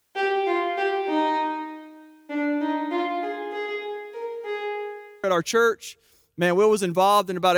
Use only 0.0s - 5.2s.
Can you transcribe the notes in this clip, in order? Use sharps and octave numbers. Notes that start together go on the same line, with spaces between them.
G4
F4
G4
D#4
D4
D#4
F4
G#4
G#4
A#4
G#4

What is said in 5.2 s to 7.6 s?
at our church. Man, Will was involved in about